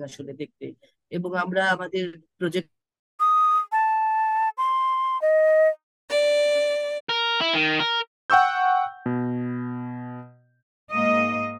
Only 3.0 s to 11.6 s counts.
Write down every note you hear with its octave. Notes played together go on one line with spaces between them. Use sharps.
D#6
A5
C6
D#5
D5
A#4
E4
D#3
A#4
F#5 G5 C#6 E6 G6
B2
G#2 A#3 D#5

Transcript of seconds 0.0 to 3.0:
আসলে দেখতে। এবং আমরা আমাদের প্রজেক্ট